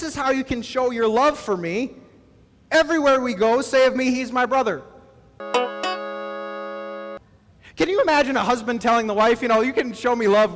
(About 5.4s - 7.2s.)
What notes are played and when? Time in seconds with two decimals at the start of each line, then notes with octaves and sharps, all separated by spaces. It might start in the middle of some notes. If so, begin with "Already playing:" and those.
Already playing: G#3 E4 G#4 C#5
5.54 B3
5.83 F#4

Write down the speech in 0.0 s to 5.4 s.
is how you can show your love for me. Everywhere we go, say of me, He's my brother.